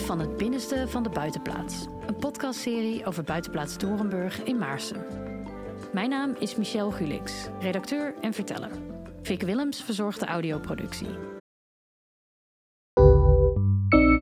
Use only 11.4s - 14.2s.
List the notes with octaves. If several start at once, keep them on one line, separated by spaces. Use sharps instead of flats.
G#1 D2 C#3 G4 B4
G2
A#1 C4 D#4 D5 E6 C#7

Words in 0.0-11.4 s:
5 van Het Binnenste van de Buitenplaats. Een podcastserie over Buitenplaats Dorenburg in Maarsen. Mijn naam is Michelle Gulix, redacteur en verteller. Vic Willems verzorgt de audioproductie.